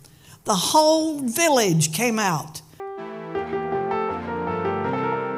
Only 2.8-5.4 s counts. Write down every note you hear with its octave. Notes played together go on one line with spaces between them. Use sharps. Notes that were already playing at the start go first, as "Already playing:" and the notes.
Already playing: G4
E3 A3 E4
E2 E3 A#3 G4
G4
C3 F3 A3 G4
A4
F2 D3 F3 A#3 A4
A#4
G2 D3 F3 A3 A4
G4
C3 E3 G3 C4 A#4
A4
A#4
A4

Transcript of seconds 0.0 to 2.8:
The whole village came out